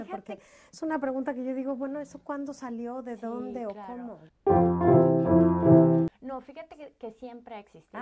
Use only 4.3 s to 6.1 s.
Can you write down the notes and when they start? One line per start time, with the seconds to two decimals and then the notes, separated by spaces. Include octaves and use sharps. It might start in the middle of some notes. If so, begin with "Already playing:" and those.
4.47 G4
4.49 F2 F4
4.81 F4
4.87 C3 E3 E4
5.25 F2 E4
5.62 C3 E3 E4